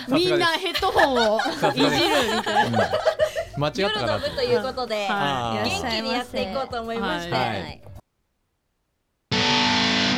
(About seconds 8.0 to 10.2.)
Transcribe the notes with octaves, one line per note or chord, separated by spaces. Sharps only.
B3 A4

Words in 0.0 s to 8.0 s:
みんなヘッドホンをいじるみたいな。間違ったかな夜の部ということで、元気にやっていこうと思いまして、はい。